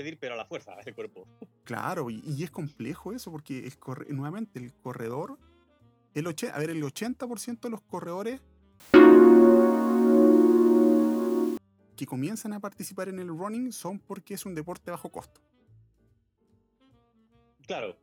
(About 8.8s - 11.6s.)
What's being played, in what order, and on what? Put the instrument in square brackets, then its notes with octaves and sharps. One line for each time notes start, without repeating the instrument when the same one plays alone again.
[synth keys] A#3 C#4 D#4 F4 F#4 C#5